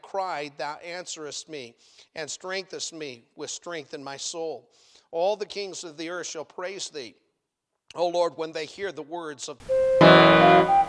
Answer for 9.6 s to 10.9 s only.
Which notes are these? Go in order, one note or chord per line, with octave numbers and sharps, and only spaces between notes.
C5
F#2 B2 E3
F5
G5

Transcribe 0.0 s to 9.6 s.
cried, thou answerest me and strengthenest me with strength in my soul. All the kings of the earth shall praise thee. O Lord, when they hear the words of